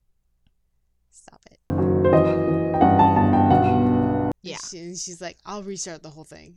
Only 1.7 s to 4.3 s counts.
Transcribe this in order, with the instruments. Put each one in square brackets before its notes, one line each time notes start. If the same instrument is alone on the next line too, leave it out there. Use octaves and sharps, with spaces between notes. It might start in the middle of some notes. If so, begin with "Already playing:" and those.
Already playing: [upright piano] F#1 D#3
F#3
C5
E3 D#5
E3
G5
G2 F#5
A5
G1 A5
G5
B1 F#5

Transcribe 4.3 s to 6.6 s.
Yeah. And, she, and she's like, I'll restart the whole thing.